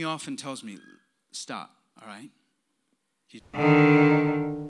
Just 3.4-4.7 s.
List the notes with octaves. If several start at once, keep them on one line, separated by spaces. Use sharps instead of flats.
D3 D#3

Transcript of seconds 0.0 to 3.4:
often tells me, stop, all right? You